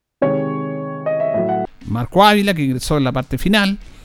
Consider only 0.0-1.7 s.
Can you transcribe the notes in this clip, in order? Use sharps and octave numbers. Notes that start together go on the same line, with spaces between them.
C3 D#3 G#3 C#5
D#5
E5
A2 F#3 E5
F#5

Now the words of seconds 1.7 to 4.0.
Marco Ávila, que ingresó en la parte final,